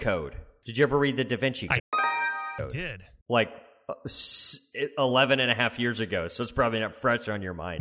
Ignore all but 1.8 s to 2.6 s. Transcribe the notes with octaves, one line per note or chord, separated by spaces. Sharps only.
D#6
G5
A#5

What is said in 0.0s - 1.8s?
Code. Did you ever read the Da Vinci Code?